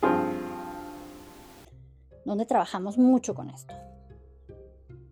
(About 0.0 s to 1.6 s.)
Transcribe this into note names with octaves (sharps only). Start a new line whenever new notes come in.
G2 F3 C4 F4 G#4